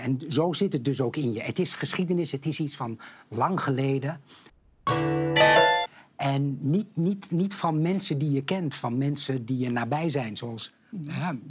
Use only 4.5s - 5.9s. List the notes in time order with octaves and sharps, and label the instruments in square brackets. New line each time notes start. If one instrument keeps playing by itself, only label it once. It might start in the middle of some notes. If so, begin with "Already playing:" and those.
[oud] E2 D3 E3 [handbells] C#6
[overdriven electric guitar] D5 G#5 [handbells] D#5 B6 [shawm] A5
[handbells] B4 C#5 E5 [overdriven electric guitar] F5